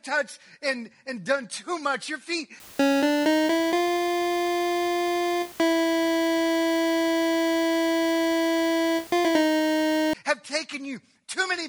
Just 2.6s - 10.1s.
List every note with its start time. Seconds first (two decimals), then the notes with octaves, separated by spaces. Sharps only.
2.79 C#4
3.03 D4
3.26 D#4
3.49 E4
3.73 F4
5.60 E4
9.12 F4
9.24 E4
9.35 D#4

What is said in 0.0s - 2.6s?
touched and, and done too much. Your feet